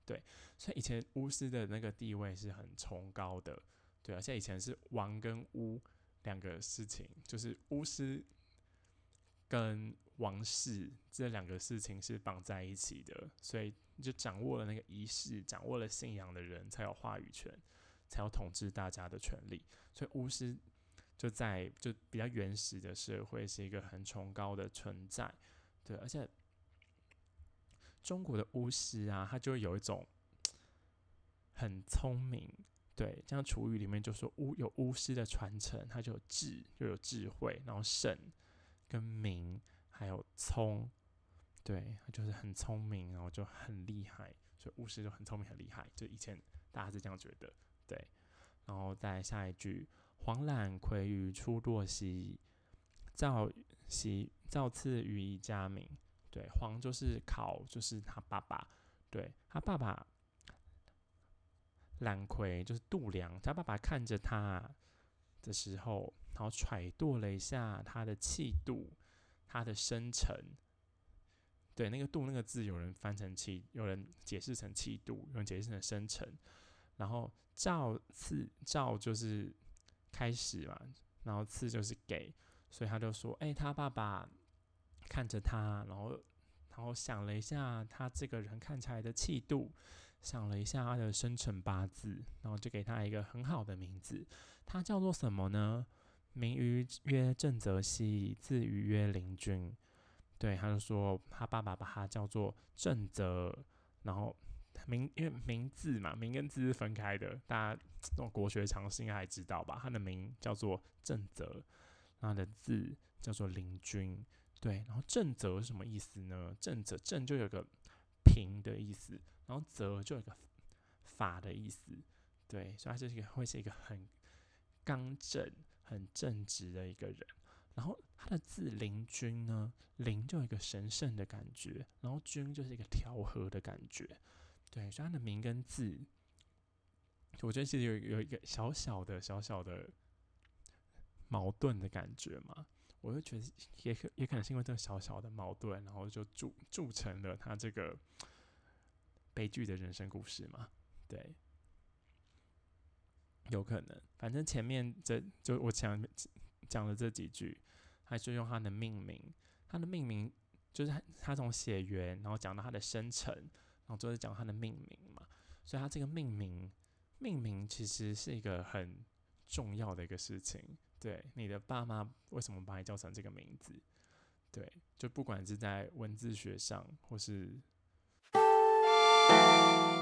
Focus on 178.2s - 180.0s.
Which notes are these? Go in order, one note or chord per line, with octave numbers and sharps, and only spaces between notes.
G4 A4 A5
F5 D6
E3 F#3 A3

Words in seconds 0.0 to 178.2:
对，所以以前巫师的那个地位是很崇高的。对，而且以前是王跟巫两个事情，就是巫师跟王室这两个事情是绑在一起的，所以就掌握了那个仪式，掌握了信仰的人才有话语权，才有统治大家的权利。所以巫师就在就比较原始的社会是一个很崇高的存在，对。而且中国的巫师啊，他就有一种很聪明，对，像楚语里面就说巫有巫师的传承，他就有智，就有智慧，然后圣跟明。还有聪，对，就是很聪明，然后就很厉害，所以巫师就很聪明很厉害，就以前大家是这样觉得，对。然后再下一句，黄览葵于出堕兮，造兮造次于以家名。对，黄就是考，就是他爸爸，对他爸爸览葵就是度量，他爸爸看着他的时候，然后揣度了一下他的气度。他的生辰，对那个“度”那个字，有人翻成气，有人解释成气度，有人解释成生辰。然后“造次”“造”就是开始嘛，然后“次”就是给，所以他就说：“哎，他爸爸看着他，然后然后想了一下他这个人看起来的气度，想了一下他的生辰八字，然后就给他一个很好的名字，他叫做什么呢？名于曰正则熙，字于曰灵均。对，他就说他爸爸把他叫做正则，然后名因为名字嘛，名跟字是分开的，大家这种国学常识应该还知道吧？他的名叫做正则，他的字叫做灵均。对，然后正则是什么意思呢？正则正就有个平的意思，然后则就有个法的意思。对，所以他就是一个会是一个很刚正、很正直的一个人。然后他的字灵均呢，灵就有一个神圣的感觉，然后均就是一个调和的感觉。对，所以他的名跟字，我觉得其实有有一个小小的、小小的矛盾的感觉嘛。我就觉得也可也可能是因为这个小小的矛盾，然后就铸铸成了他这个悲剧的人生故事嘛。对，有可能。反正前面这就我讲讲了这几句，还是用他的命名，他的命名就是他从血缘，然后讲到他的生辰，后最后讲他的命名嘛。所以他这个命名，命名其实是一个很重要的一个事情。对，你的爸妈为什么把你叫成这个名字？对，就不管是在文字学上，或是